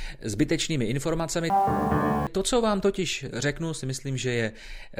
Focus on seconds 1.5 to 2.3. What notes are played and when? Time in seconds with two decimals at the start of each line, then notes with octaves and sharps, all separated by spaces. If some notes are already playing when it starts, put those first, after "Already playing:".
Already playing: G3 G5
1.67 D2
1.91 D2